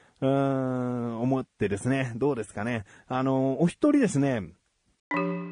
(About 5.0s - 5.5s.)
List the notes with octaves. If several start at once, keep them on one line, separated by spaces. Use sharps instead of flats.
F3 D4 G4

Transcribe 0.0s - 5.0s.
うーん、思ってですね、どうですかね。あの、お一人ですね、